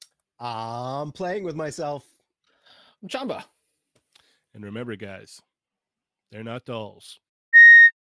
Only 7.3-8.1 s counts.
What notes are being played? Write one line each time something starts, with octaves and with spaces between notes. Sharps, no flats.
A#6